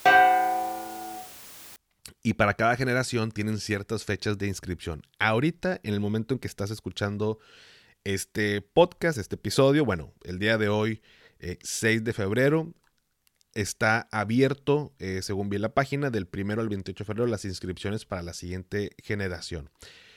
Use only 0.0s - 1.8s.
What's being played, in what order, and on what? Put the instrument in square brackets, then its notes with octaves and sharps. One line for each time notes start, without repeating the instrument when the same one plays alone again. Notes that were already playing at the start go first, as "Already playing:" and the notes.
[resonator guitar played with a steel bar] A2 G4 C5 F#5